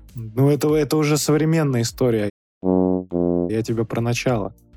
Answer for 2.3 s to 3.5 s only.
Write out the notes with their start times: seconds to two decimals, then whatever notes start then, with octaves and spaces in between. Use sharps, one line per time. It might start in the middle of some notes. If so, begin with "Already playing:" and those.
2.64 F#2
3.12 F2